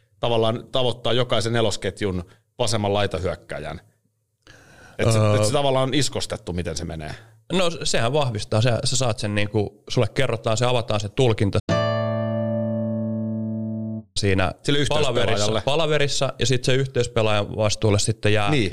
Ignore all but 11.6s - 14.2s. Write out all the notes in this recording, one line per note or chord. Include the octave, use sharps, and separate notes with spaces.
A2 D5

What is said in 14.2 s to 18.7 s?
siinä palaverissa, palaverissa ja sitten se yhteyspelaajan vastuulle sitten jää niin.